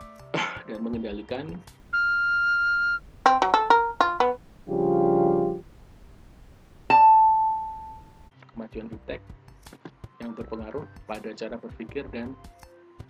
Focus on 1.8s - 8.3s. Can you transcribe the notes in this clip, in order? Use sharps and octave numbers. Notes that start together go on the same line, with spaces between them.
F6
C4
F#3
A4
A#4
F4
B3
C#3 F3 G3 D4 F4 G4
A5